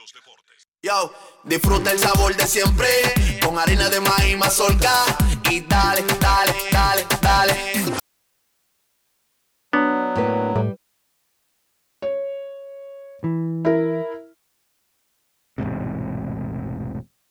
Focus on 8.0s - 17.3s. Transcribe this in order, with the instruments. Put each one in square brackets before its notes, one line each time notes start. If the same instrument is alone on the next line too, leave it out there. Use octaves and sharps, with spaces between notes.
[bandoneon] F#3 [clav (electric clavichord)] B3 [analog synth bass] D4
[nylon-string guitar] A2 A#3 B4
[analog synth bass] A2 [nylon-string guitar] G3
[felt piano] C#5
[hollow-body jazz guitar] E3
[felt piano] E4 A#4
[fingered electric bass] E1 A1 G#2 C3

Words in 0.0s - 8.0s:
Yo, disfruta el sabor de siempre con harina de maíz mazorca y dale, dale, dale, dale.